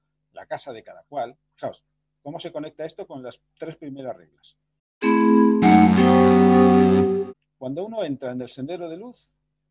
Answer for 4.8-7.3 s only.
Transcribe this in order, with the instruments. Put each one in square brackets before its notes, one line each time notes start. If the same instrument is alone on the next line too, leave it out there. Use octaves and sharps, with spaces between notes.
[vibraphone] A3 C4 G#4 [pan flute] E4
[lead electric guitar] F#2 [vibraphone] G#3 A3 [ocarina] D#4 [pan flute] F#5
[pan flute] B3 [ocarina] G4 [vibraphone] C5 G5 C#6